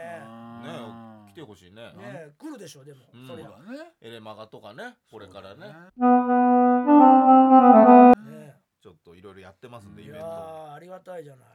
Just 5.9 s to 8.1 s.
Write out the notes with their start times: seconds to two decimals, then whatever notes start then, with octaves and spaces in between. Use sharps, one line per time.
5.99 B3
6.25 B3
6.86 D4
7.00 C4
7.25 C4
7.50 C4
7.61 B3
7.73 A3
7.85 B3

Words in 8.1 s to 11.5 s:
ね。ちょっといろいろやってますんでイベント。ーありがたいじゃない。